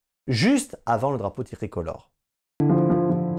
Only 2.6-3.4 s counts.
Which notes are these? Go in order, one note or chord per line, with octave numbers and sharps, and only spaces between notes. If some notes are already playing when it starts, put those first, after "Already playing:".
Already playing: D3 E4
F3
F3
F3